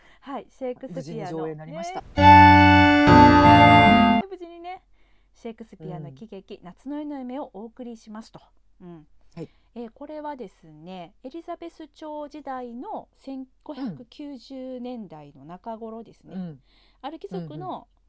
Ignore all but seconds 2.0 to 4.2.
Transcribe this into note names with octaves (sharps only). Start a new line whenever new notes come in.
F#2 D4 F#5 A5
A#1 F2 B3
A1 A3 C#4 F5
G#3 B3